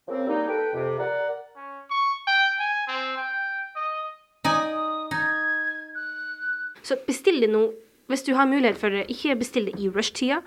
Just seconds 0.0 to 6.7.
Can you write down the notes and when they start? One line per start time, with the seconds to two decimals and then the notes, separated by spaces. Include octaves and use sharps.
0.08 C#3 F3 A#3 C4
0.27 G3 A#3 D#4
0.48 A4 B4 G5
0.73 F2 C3
0.98 A#4 D5 F#5
1.55 C#4
1.90 C#6
2.27 G5
2.59 G#5
2.87 C4
3.17 G5
3.76 D#5
4.45 D#4 D5 G#5 D#6
5.11 D#4 G#6
5.95 F#6